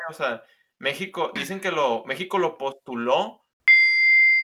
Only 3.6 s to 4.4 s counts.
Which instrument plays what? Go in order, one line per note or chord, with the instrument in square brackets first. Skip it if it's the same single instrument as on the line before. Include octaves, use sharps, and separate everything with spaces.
[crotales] C7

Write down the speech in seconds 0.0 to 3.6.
O sea, México, dicen que lo, México lo postuló